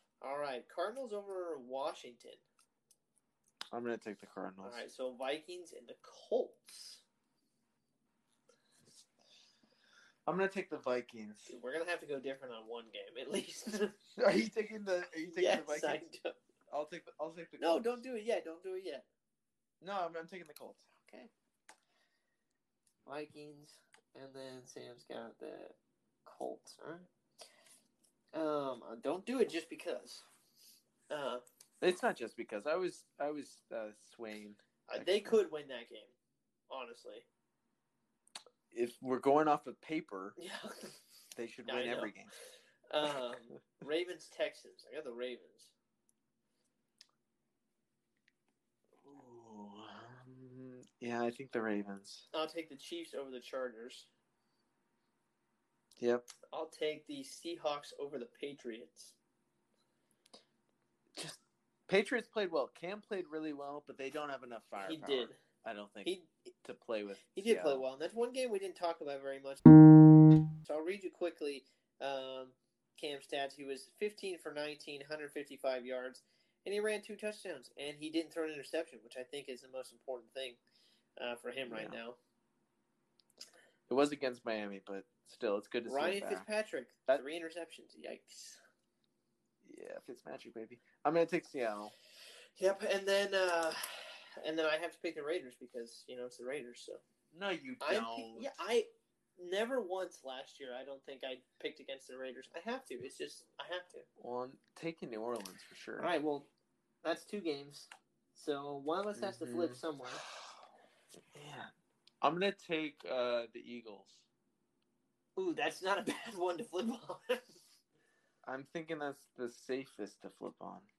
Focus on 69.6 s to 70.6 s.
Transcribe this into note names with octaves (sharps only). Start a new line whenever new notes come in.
D#3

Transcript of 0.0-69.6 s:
All right, Cardinals over Washington. I'm gonna take the Cardinals. All right, so Vikings and the Colts. I'm gonna take the Vikings. Dude, we're gonna have to go different on one game at least. Are you taking the? Are you taking yes, the I Vikings? do. I'll take. The, I'll take the. No, don't do it yet. Don't do it yet. No, I'm, I'm taking the Colts. Okay. Vikings, and then Sam's got the Colts. All right. Um, don't do it just because. Uh, It's not just because I was I was uh, swaying. uh, they could win that game. Honestly. If we're going off of paper, Yeah. they should win every game. Um, Ravens Texans. I got the Ravens. Ooh, um, yeah, I think the Ravens. I'll take the Chiefs over the Chargers. Yep. I'll take the Seahawks over the Patriots. Just Patriots played well. Cam played really well, but they don't have enough firepower. He did. I don't think He to play with. he did play well. And that's one game we didn't talk about very much.